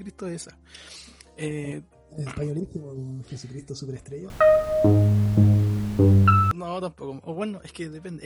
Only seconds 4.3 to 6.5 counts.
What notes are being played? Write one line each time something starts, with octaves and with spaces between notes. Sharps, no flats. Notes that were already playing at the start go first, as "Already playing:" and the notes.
D#5
G#2
G#2
G2
E6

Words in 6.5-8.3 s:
No, tampoco. O bueno, es que depende.